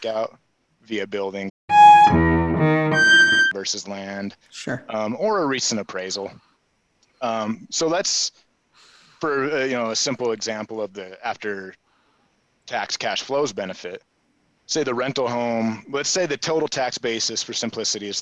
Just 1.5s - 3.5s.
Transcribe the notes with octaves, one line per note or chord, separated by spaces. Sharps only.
G#5
E2
D#3
G6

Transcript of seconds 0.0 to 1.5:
out via building